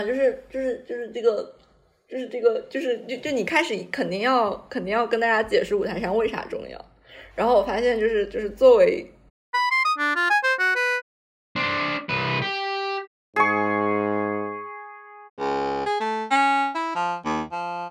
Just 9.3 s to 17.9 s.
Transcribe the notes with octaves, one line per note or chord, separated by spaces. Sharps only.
B5
C6
D#6
D4
F4
G#5
C5
F#4
B4
D4 C5
C2 B4
G4
G#2 G#4 C#6
C#2
G#4
A3
C#4
E4
F3
D#2
F3